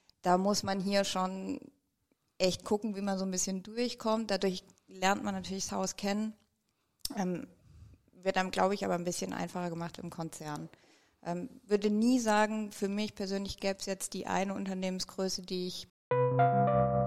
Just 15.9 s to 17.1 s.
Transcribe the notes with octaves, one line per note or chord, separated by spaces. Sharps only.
C3 B4
C3
F5
G3
D5
C2